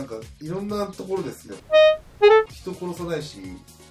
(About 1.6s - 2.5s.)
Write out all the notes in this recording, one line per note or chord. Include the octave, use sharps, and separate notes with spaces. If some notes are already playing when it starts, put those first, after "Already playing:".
D#5
G#4
A4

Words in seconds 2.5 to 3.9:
人殺さないし、